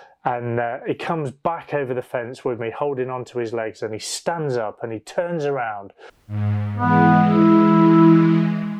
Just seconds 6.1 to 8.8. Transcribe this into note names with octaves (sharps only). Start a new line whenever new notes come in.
G#2
E3 G#3 B3
E4